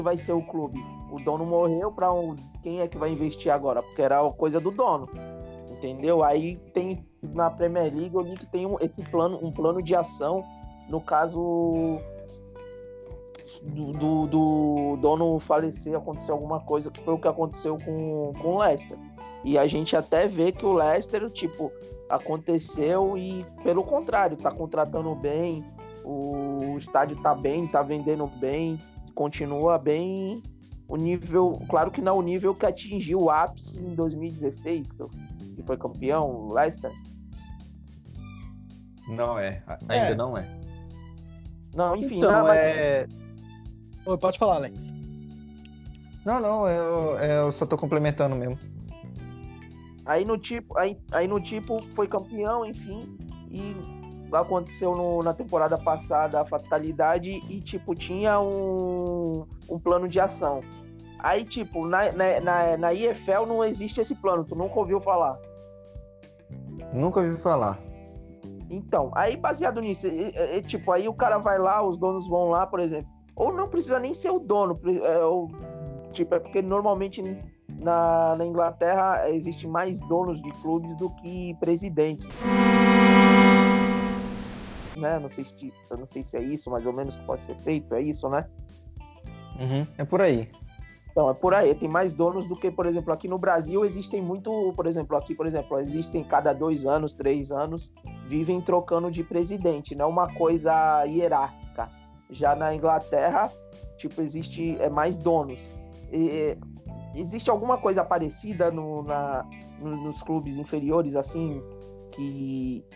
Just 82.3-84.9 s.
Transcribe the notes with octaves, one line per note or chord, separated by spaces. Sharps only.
G3 A#3 B3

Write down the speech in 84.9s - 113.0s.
né? Não sei se, não sei se é isso, mais ou menos que pode ser feito, é isso, né? Uhum, é por aí. Então, é por aí. Tem mais donos do que, por exemplo, aqui no Brasil existem muito, por exemplo, aqui, por exemplo, existem cada dois anos, três anos, vivem trocando de presidente, não é uma coisa hierárquica. Já na Inglaterra, tipo, existe é mais donos. E, existe alguma coisa parecida no, na, nos clubes inferiores, assim, que